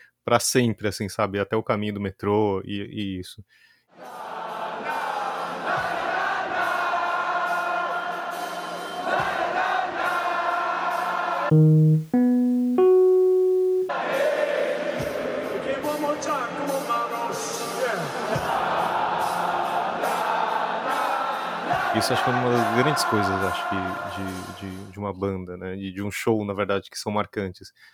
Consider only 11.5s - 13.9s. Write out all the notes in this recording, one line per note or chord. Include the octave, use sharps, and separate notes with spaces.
D#3
B3
F#4